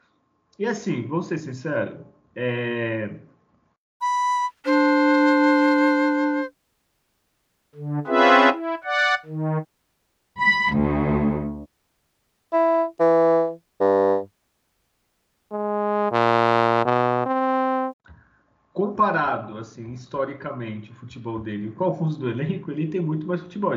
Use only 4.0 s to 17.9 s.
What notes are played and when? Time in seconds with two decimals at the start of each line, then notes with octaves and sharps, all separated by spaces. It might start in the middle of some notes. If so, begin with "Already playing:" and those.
4.01 B5
4.65 D4 C5
7.75 D3
8.07 C4 C#4 F4 G#4 B4 E5
8.51 E4
8.84 D5 F#5
9.25 D#3
10.40 B5
10.72 D2
12.53 E4
13.00 E3
13.80 G2
15.52 G#3
16.12 A#2
16.85 B2
17.26 C4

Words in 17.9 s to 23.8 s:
comparado, assim, historicamente, o futebol dele com alguns do elenco, ele tem muito mais futebol,